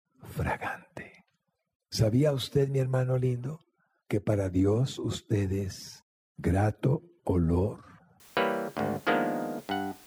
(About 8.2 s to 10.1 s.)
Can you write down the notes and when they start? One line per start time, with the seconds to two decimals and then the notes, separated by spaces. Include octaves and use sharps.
8.37 E3 G3 A#3 B4 C#5
8.77 G#1 D2
9.07 D#3 F3 G#3 A#3 B3 D4
9.69 G2 F#5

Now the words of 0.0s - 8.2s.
fragante. ¿Sabía usted, mi hermano lindo, que para Dios usted es grato olor